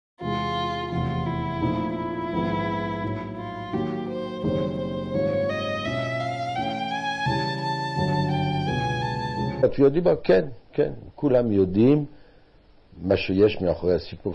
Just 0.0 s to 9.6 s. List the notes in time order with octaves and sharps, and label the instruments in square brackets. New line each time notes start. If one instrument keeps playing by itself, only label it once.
[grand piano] E2 C3 E3 G#3 [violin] F4
[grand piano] F1 E2 C3 [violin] F4
[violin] E4
[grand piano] A#2 F3 A3 C4 D#4
[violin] E4
[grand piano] A#1 G#2 D#3 G#3 B3
A2 F#3 A#3 D#4
[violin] F4
[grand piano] D#3 F#3 A#3 [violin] G4
[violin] C5
[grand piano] F#1 F#2 D#3 G3 C4 [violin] C5
[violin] C5
[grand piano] G#2 D#3 G3 C4 F4 [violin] C#5
[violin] D#5
[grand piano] B2 G#3 C#4 F4 [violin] E5
[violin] F5
[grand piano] E3 A3 C#4 E4 [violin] G5
[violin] G#5
[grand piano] C#3 E3 G3 [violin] A5
[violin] A5
[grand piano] G1 F#2 D3 F#3
[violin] G5
[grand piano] C#2 B2 G#3 B3 [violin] G#5
[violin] A5
[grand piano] C#2 C3 F3 G#3 C#4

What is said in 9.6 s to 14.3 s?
תביעות דיבה? כן, כן, כולם יודעים מה שיש מאחורי הסיפור